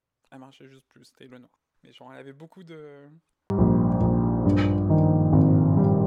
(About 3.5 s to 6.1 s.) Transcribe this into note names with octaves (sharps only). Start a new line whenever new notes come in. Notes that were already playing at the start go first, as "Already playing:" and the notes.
Already playing: G#2 G3
A#1
A#1
G2
D#3
G#1
G3